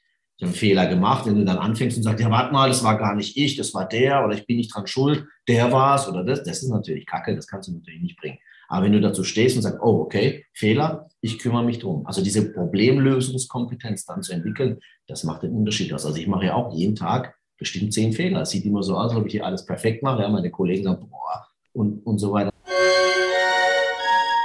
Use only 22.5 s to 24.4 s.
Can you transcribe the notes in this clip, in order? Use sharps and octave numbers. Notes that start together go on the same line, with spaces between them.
F#4 C#5 C#6 G6 C7
A#4 C#5 F#5 A#6
A#5 G#6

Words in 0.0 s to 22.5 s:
ich habe einen Fehler gemacht, wenn du dann anfängst und sagst, ja, warte mal, das war gar nicht ich, das war der oder ich bin nicht dran schuld, der war es oder das, das ist natürlich Kacke, das kannst du natürlich nicht bringen. Aber wenn du dazu stehst und sagst, oh, okay, Fehler, ich kümmere mich drum. Also diese Problemlösungskompetenz dann zu entwickeln, das macht den Unterschied aus. Also ich mache ja auch jeden Tag bestimmt zehn Fehler. Es sieht immer so aus, als ob ich hier alles perfekt mache. Ja, meine Kollegen sagen, boah, und, und so weiter.